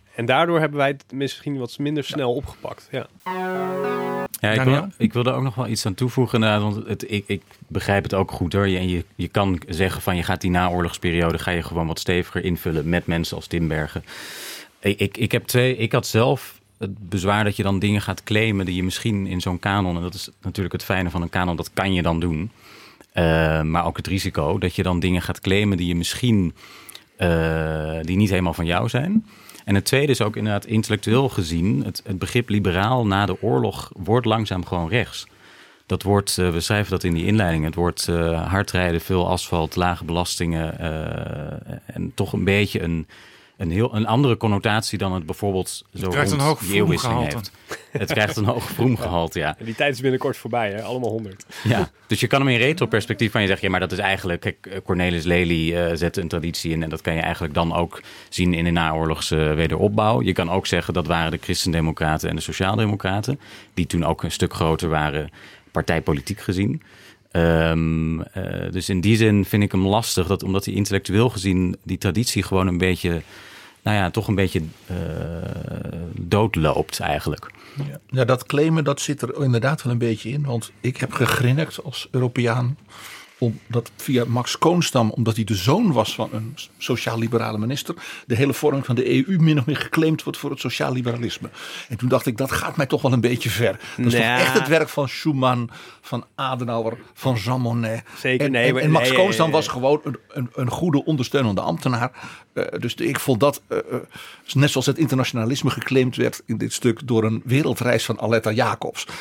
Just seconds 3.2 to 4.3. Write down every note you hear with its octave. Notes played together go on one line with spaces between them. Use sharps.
F#3
C#3
B3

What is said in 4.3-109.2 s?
Ja, ik wil, ik wil er ook nog wel iets aan toevoegen. Want het, ik, ik begrijp het ook goed hoor. Je, je, je kan zeggen van je gaat die naoorlogsperiode ga je gewoon wat steviger invullen met mensen als Timbergen. Ik, ik, ik, heb twee, ik had zelf het bezwaar dat je dan dingen gaat claimen die je misschien in zo'n kanon, en dat is natuurlijk het fijne van een kanon, dat kan je dan doen. Uh, maar ook het risico dat je dan dingen gaat claimen die je misschien uh, die niet helemaal van jou zijn. En het tweede is ook inderdaad intellectueel gezien, het, het begrip liberaal na de oorlog wordt langzaam gewoon rechts. Dat wordt, uh, we schrijven dat in die inleiding, het wordt uh, hardrijden, veel asfalt, lage belastingen en toch een beetje een een heel een andere connotatie dan het bijvoorbeeld zo het krijgt een hoog heeft. Het krijgt een hoog vroemgehalte, ja. En die tijd is binnenkort voorbij, hè? allemaal honderd. Ja, dus je kan hem in retro-perspectief van je zeggen, ja, maar dat is eigenlijk, kijk, Cornelis Lely uh, zette een traditie in en dat kan je eigenlijk dan ook zien in de naoorlogse wederopbouw. Je kan ook zeggen dat waren de christendemocraten en de sociaaldemocraten, die toen ook een stuk groter waren partijpolitiek gezien. Um, uh, dus in die zin vind ik hem lastig, dat, omdat hij intellectueel gezien die traditie gewoon een beetje, nou ja, toch een beetje uh, doodloopt eigenlijk. Ja. ja, dat claimen dat zit er inderdaad wel een beetje in. Want ik heb gegrinnikt als Europeaan omdat via Max Koonstam, omdat hij de zoon was van een sociaal-liberale minister, de hele vorming van de EU min of meer geclaimd wordt voor het sociaal-liberalisme. En toen dacht ik, dat gaat mij toch wel een beetje ver. Dat is toch echt het werk van Schuman, van Adenauer, van Jean Monnet. Zeker, en, nee. En, en Max nee, Koonstam was gewoon een, een, een, goede ondersteunende ambtenaar. Uh, dus ik vond dat, uh, uh, net zoals het internationalisme geclaimd werd in dit stuk door een wereldreis van Aletta Jacobs.